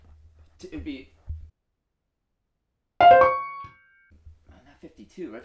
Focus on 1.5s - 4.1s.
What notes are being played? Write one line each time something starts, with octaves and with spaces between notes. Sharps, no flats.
F5
C5
C#6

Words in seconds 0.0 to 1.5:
It'd be